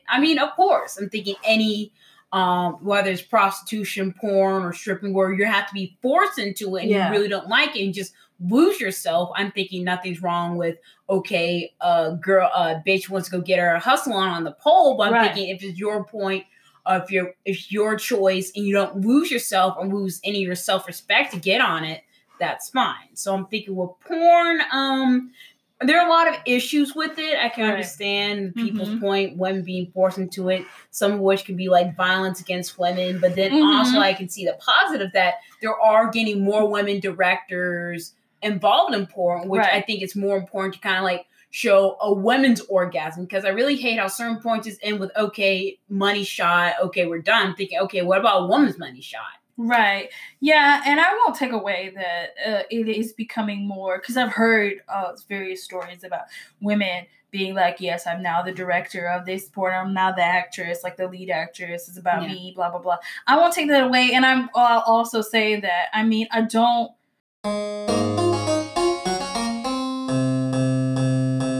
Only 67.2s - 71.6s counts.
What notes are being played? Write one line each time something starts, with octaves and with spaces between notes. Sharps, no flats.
G#3
G#2 A#3 A#4
F4
C#4
D#4
C#4 F4
F#3 F#4
C#4
A#3 A#4
C4
C3
C3
C3
C3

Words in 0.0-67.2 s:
I mean, of course. I'm thinking any um whether it's prostitution, porn, or stripping where you have to be forced into it and Yeah. you really don't like it and just lose yourself. I'm thinking nothing's wrong with okay, a girl a bitch wants to go get her hustle on on the pole, but I'm Right. thinking if it's your point uh, if your if your choice and you don't lose yourself or lose any of your self-respect to get on it, that's fine. So I'm thinking with porn, um, there are a lot of issues with it. I can Right. understand people's Mhm. point, women being forced into it, some of which can be like violence against women, but then Mhm. also I can see the positive that there are getting more women directors involved in porn, which I think it's more important to kind of like show a women's orgasm because I really hate how certain points just end with okay, money shot, okay, we're done. I'm thinking, okay, what about a woman's money shot? Right. Yeah, and I won't take away that uh, it is becoming more because I've heard uh, various stories about women being like, "Yes, I'm now the director of this porn. I'm now the actress, like the lead actress. It's about Yeah. me." Blah blah blah. I won't take that away, and I'm I'll also say that I mean I don't